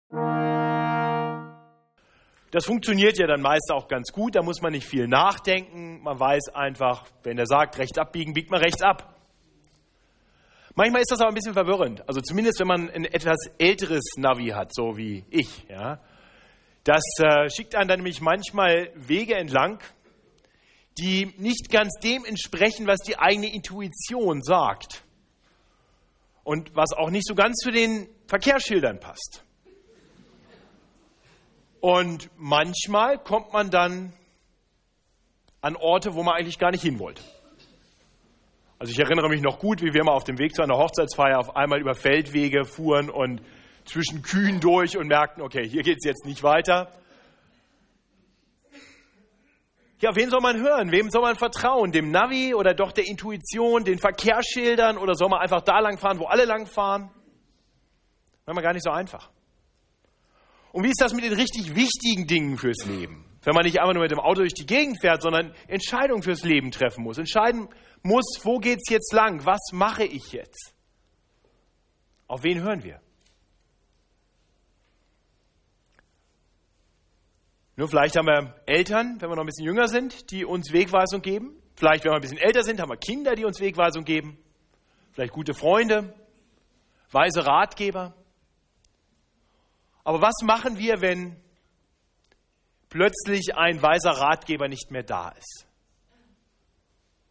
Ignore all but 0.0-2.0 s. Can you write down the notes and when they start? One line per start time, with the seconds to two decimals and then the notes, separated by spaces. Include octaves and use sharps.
0.13 D#3 A#3 A#4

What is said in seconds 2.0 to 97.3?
Das funktioniert ja dann meist auch ganz gut. Da muss man nicht viel nachdenken. Man weiß einfach, wenn er sagt, rechts abbiegen, biegt man rechts ab. Manchmal ist das aber ein bisschen verwirrend. Also zumindest, wenn man ein etwas älteres Navi hat, so wie ich. Ja. Das äh, schickt einen dann nämlich manchmal Wege entlang, die nicht ganz dem entsprechen, was die eigene Intuition sagt. Und was auch nicht so ganz zu den Verkehrsschildern passt. Und manchmal kommt man dann an Orte, wo man eigentlich gar nicht hin wollte. Also ich erinnere mich noch gut, wie wir mal auf dem Weg zu einer Hochzeitsfeier auf einmal über Feldwege fuhren und zwischen Kühen durch und merkten, okay, hier geht es jetzt nicht weiter. Ja, wen soll man hören? Wem soll man vertrauen? Dem Navi oder doch der Intuition, den Verkehrsschildern oder soll man einfach da lang fahren, wo alle lang fahren? Das ist gar nicht so einfach. Und wie ist das mit den richtig wichtigen Dingen fürs Leben? Wenn man nicht einfach nur mit dem Auto durch die Gegend fährt, sondern Entscheidungen fürs Leben treffen muss. Entscheiden muss, wo geht's jetzt lang? Was mache ich jetzt? Auf wen hören wir? Nur vielleicht haben wir Eltern, wenn wir noch ein bisschen jünger sind, die uns Wegweisung geben. Vielleicht, wenn wir ein bisschen älter sind, haben wir Kinder, die uns Wegweisung geben. Vielleicht gute Freunde, weise Ratgeber. Aber was machen wir, wenn plötzlich ein weiser Ratgeber nicht mehr da ist?